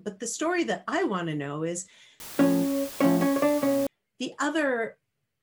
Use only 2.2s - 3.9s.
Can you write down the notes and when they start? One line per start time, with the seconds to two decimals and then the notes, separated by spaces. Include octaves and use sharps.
2.39 A2 F3 C#4 C#5
3.01 A2 F3 C#4 C#5
3.21 C#4 C#5
3.36 C#5
3.42 D4 D5
3.62 B2 C#4 C#5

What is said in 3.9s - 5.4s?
the other